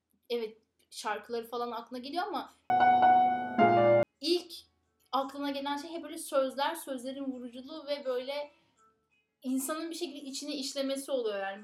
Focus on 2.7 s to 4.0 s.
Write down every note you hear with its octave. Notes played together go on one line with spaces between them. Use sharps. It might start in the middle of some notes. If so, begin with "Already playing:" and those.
Already playing: B2 F#5
F#5
F#5
A#2 G#3 F5
D5